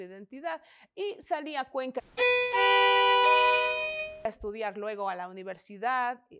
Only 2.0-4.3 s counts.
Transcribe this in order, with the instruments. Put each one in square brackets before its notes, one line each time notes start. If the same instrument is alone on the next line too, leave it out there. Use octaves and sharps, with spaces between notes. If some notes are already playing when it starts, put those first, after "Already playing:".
[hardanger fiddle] B4
[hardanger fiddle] G4 [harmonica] B4 B5
[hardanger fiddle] D#5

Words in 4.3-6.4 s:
a estudiar luego a la universidad,